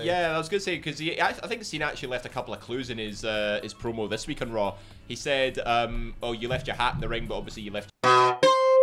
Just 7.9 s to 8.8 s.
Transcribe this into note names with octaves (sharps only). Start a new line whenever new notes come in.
B2
C5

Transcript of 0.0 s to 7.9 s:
Yeah, I was gonna say because I, I think Cena actually left a couple of clues in his uh, his promo this week on Raw. He said, um, "Oh, you left your hat in the ring, but obviously you left